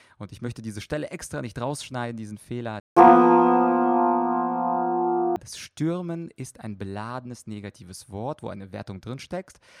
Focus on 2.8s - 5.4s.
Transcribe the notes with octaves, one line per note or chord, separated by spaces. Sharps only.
F3 A#3 B3